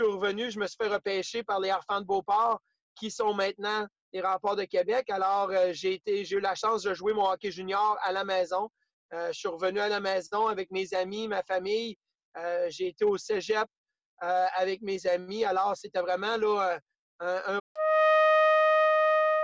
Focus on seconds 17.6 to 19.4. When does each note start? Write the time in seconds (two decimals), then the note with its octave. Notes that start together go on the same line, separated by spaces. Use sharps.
17.79 D#5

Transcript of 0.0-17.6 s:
revenu, je me suis fait repêcher par les Harfans de Beauport, qui sont maintenant les remparts de Québec. Alors, j'ai eu la chance de jouer mon hockey junior à la maison. Euh, je suis revenu à la maison avec mes amis, ma famille. Euh, j'ai été au cégep euh, avec mes amis. Alors, c'était vraiment là, un,